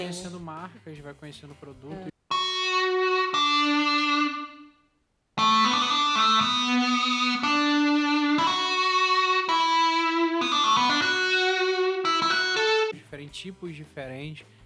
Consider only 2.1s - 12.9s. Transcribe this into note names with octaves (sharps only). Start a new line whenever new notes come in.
F#4
D4
A3
B3
D4
B3
D4
A3
B3
D4
E4
F#4
E4
B3
D4
A3
B3
D4
F#4
E4
E4
F#4
A4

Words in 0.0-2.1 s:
conhecendo marcas, vai conhecendo produtos É.